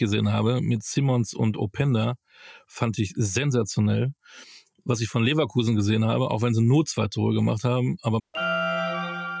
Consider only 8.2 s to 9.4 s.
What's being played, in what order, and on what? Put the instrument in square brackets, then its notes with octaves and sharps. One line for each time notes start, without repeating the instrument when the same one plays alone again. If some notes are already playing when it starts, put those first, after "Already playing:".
[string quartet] F3 G5 D6 [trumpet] E5 [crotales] F6 F7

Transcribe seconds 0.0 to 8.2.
gesehen habe, mit Simons und Openda, fand ich sensationell. Was ich von Leverkusen gesehen habe, auch wenn sie nur zwei Tore gemacht haben, aber